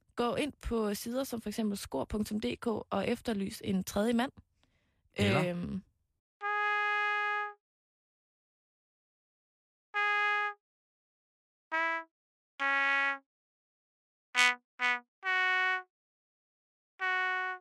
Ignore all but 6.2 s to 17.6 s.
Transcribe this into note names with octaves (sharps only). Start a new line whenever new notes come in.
G#4
G#4
E4
C#4
B3
B3
F#4
F#4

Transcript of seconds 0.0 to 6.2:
gå ind på sider som for eksempel skor.dk og efterlys en tredje mand. Eller? Øhm,